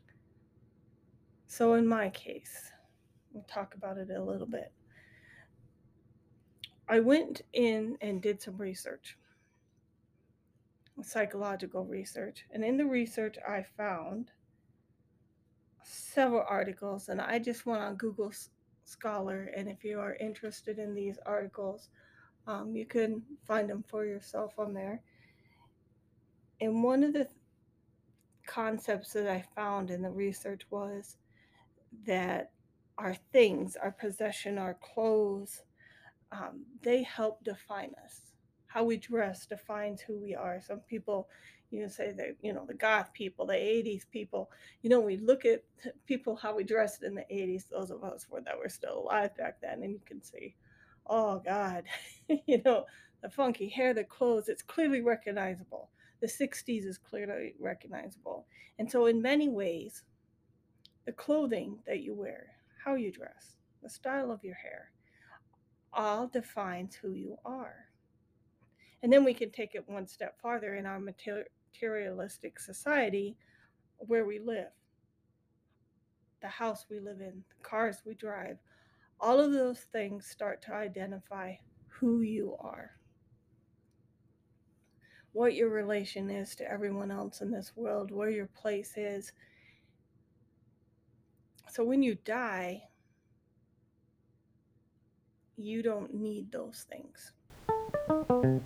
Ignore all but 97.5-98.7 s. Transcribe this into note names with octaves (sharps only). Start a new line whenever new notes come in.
A4
D5
D#4
B3
C3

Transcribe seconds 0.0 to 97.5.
So, in my case, we'll talk about it a little bit. I went in and did some research psychological research. And in the research, I found several articles, and I just went on Google Scholar. And if you are interested in these articles, um, you can find them for yourself on there. And one of the concepts that I found in the research was that our things, our possession, our clothes, um, they help define us how we dress defines who we are. Some people, you know, say that, you know, the goth people, the 80s people, you know, we look at people, how we dressed in the 80s, those of us were, that were still alive back then, and you can see, oh God, you know, the funky hair, the clothes, it's clearly recognizable. The 60s is clearly recognizable. And so, in many ways, the clothing that you wear, how you dress, the style of your hair, all defines who you are. And then we can take it one step farther in our materialistic society where we live, the house we live in, the cars we drive. All of those things start to identify who you are, what your relation is to everyone else in this world, where your place is. So when you die, you don't need those things